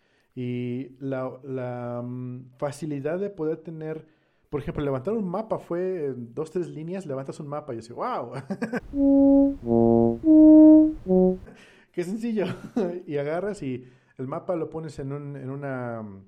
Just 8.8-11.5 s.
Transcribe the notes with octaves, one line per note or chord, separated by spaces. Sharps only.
C#4
A#2
D#4
F#3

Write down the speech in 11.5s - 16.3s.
qué sencillo. y agarras y el mapa lo pones en, un, en una,